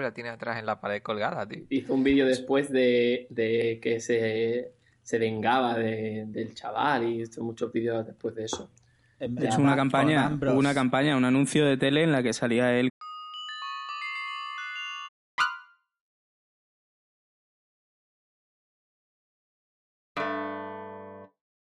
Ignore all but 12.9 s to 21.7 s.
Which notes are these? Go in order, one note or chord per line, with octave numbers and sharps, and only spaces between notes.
D#6
F#7
A6
C#6
D6
C7
C7
F#7
F#6
F7
B5 C6 D6 D#6 F6 F#6
G2 A3